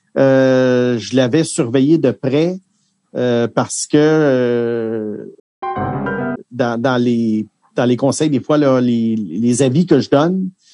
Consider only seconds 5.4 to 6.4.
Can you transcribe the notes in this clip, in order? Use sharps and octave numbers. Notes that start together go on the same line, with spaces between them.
F#4 G5 C6
G1 G#2 C3 F#5 C6 G6
C#3 G3
A#4 B4 B5 F6 G6
B3 E5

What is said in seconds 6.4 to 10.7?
dans, dans les dans les conseils, des fois, là, les, les avis que je donne